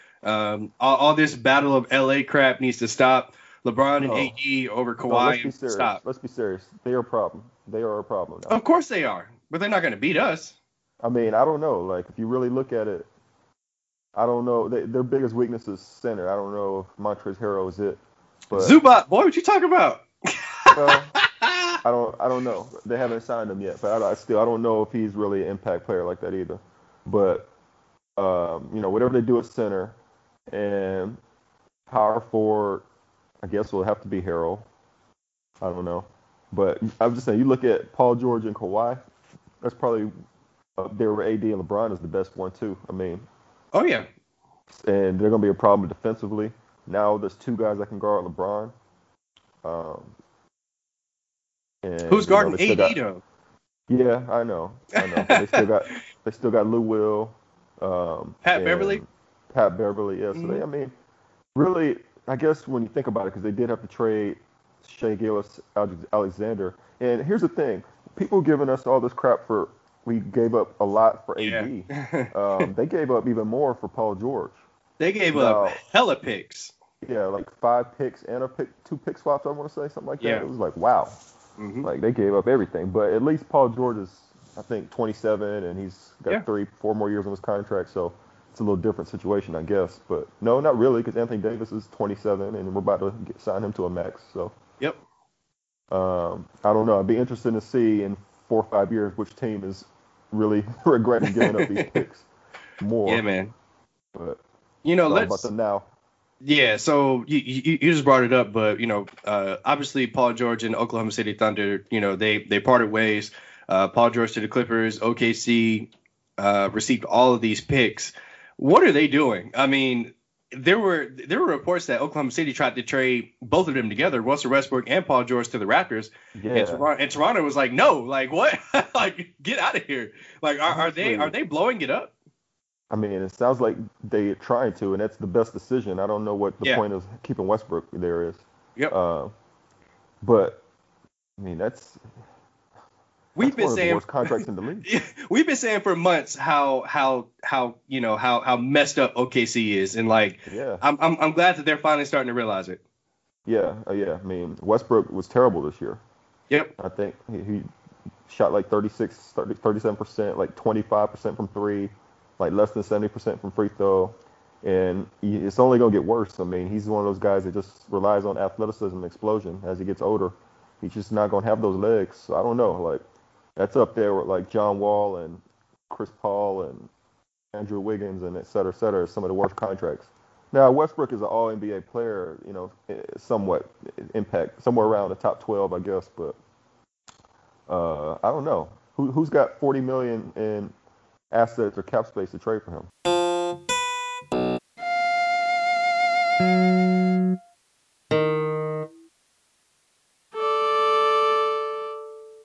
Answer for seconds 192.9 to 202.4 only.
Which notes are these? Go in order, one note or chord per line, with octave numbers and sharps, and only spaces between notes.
F3
B4
B1
F5
F#3
D#3
A4 D5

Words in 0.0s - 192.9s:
Um, all, all, this battle of LA crap needs to stop. LeBron and no. AD over Kawhi. No, let's be serious. Stop. Let's be serious. They are a problem. They are a problem. Now. Of course they are, but they're not going to beat us. I mean, I don't know. Like if you really look at it, I don't know. They, their biggest weakness is center. I don't know if Montrezl Harrell is it. But, Zubac, boy, what you talking about? well, I don't. I don't know. They haven't signed him yet, but I, I still I don't know if he's really an impact player like that either. But um, you know, whatever they do at center and power forward, I guess will have to be Harrell. I don't know. But I'm just saying, you look at Paul George and Kawhi, that's probably up there where AD and LeBron is the best one too. I mean, oh yeah, and they're gonna be a problem defensively. Now there's two guys that can guard LeBron. Um, and, Who's guarding know, AD got, though? Yeah, I know, I know. they still got they still got Lou Will, um, Pat Beverley. Pat Beverley. Yeah, so mm-hmm. they, I mean, really, I guess when you think about it, because they did have to trade Shai Gilgeous Alexander. And here's the thing: people giving us all this crap for we gave up a lot for AD. Yeah. um, they gave up even more for Paul George. They gave now, up hella picks. Yeah, like five picks and a pick, two pick swaps. I want to say something like that. Yeah. It was like wow, mm-hmm. like they gave up everything. But at least Paul George is, I think, 27, and he's got yeah. three, four more years on his contract. So it's a little different situation, I guess. But no, not really, because Anthony Davis is 27, and we're about to get, sign him to a max. So yep. Um, I don't know. I'd be interested to see in four or five years which team is really regretting giving up these picks more. Yeah, man. But you know, let's about them now. Yeah, so you, you, you just brought it up, but you know, uh, obviously Paul George and Oklahoma City Thunder, you know, they they parted ways. Uh, Paul George to the Clippers, OKC uh, received all of these picks. What are they doing? I mean, there were there were reports that Oklahoma City tried to trade both of them together, Russell Westbrook and Paul George to the Raptors. Yeah. And, Toronto, and Toronto was like, no, like what? like get out of here. Like are, are they are they blowing it up? I mean, it sounds like they're trying to, and that's the best decision. I don't know what the yeah. point of keeping Westbrook there is. Yep. Uh, but I mean, that's we've been saying worst contracts in the league. we've been saying for months how how how you know how how messed up OKC is, and like yeah, I'm I'm, I'm glad that they're finally starting to realize it. Yeah, uh, yeah. I mean, Westbrook was terrible this year. Yep. I think he, he shot like 36, 30, 37 percent, like 25 percent from three, like less than 70 percent from free throw. And it's only gonna get worse. I mean, he's one of those guys that just relies on athleticism explosion as he gets older. He's just not gonna have those legs. So I don't know. Like that's up there with like John Wall and Chris Paul and Andrew Wiggins and et cetera, et cetera, some of the worst contracts. Now Westbrook is an All NBA player, you know, eh, somewhat impact somewhere around the top 12, I guess, but uh, I don't know who who's got 40 million in assets or cap space to trade for him.